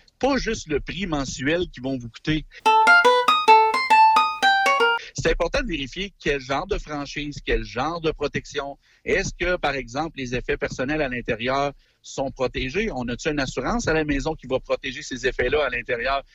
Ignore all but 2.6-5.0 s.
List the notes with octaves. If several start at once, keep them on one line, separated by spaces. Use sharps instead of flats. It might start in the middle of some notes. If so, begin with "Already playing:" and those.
A4
F5
B4
D#6
A4
C6
A5
D#6
G5
C#5
A#4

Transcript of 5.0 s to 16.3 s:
C'est important de vérifier quel genre de franchise, quel genre de protection. Est-ce que, par exemple, les effets personnels à l'intérieur sont protégés? On a-tu une assurance à la maison qui va protéger ces effets-là à l'intérieur?